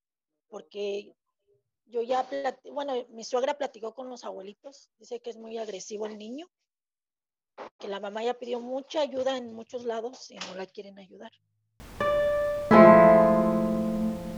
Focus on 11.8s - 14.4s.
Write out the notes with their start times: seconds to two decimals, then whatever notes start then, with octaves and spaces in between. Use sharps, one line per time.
12.00 D5
12.71 F3 G#3 A3 E4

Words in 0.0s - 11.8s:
porque yo ya, bueno, mi suegra platicó con los abuelitos, dice que es muy agresivo el niño, que la mamá ya pidió mucha ayuda en muchos lados y no la quieren ayudar.